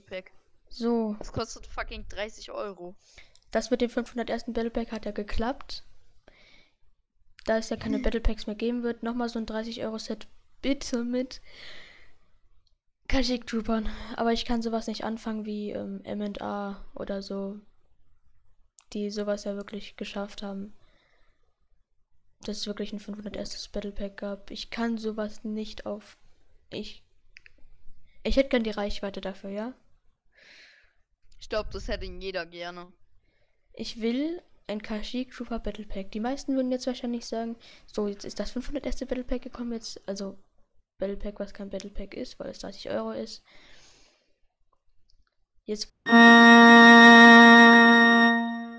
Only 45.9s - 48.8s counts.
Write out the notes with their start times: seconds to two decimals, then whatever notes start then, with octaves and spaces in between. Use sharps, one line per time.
46.11 A#3 A#6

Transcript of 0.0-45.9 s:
Pack. So. Es kostet fucking 30 Euro. Das mit dem 501. Battle Pack hat ja geklappt. Da es ja keine Battle Packs mehr geben wird, nochmal so ein 30 Euro Set bitte mit Kajik Troopern. Aber ich kann sowas nicht anfangen wie ähm, M&A oder so. Die sowas ja wirklich geschafft haben. Dass es wirklich ein 501. Battle Pack gab. Ich kann sowas nicht auf. Ich. Ich hätte gern die Reichweite dafür, ja? Ich glaube, das hätte jeder gerne. Ich will ein Kashyyyk Trooper Battle Pack. Die meisten würden jetzt wahrscheinlich sagen, so, jetzt ist das 501. Battle Pack gekommen, jetzt, also Battle Pack, was kein Battle Pack ist, weil es 30 Euro ist. Jetzt